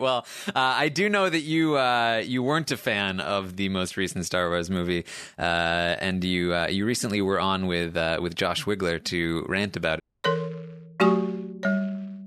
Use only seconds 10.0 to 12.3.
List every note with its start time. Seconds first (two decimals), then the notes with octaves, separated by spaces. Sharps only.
10.24 E3 A4 A#4 C#5 C6
11.00 F#3 A3 F#4 G4 G#5 C#6
11.63 G3 C#5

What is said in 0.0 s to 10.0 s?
Well, uh, I do know that you uh, you weren't a fan of the most recent Star Wars movie, uh, and you uh, you recently were on with uh, with Josh Wigler to rant about